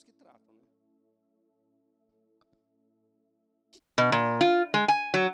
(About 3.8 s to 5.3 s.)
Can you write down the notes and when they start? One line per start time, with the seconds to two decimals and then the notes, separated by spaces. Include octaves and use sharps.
3.98 B2
4.12 A#2
4.41 F4
4.74 G#3
4.88 G#5
5.14 F#3